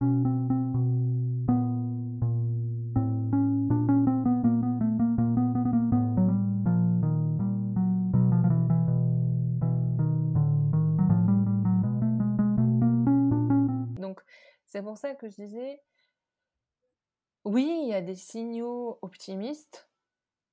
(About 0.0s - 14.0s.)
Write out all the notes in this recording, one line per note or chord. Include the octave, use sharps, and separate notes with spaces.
B2 C#4
C4
C4
B2
A#2 B3
A#2
A2 C4
C#4
A#2 D4
C#4
C4
B3
A#2 A#3
B3
A3
A#3
A#2 A#3
B3
B3
B3
A#3
A2 B3
F#3
G3
A#2 F3
D#3
A#2 G3
F#3
B2 F#3
F3
F3
E3
E3
B2
B2 E3
D#3
A2 D3
D#3
F#3
A2 F3
G3
G3
F#3
B2 G#3
A3
G#3
G#3
B2 A3
A#3
C#4
A#2 D4
C#4
C4